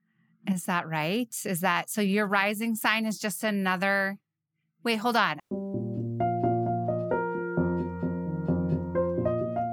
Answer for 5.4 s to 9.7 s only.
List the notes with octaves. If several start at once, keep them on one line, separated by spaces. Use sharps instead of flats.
G3
A#2
A#2
F3 F5
A#2 F5
F3 F5
F3 D#5
F3 A#4
F3
F2
F2
F2
D#3
F2
F2
F3 C5
A#2
D#5
A#2
F5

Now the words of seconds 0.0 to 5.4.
Is that right? Is that so? Your rising sign is just another. Wait, hold on.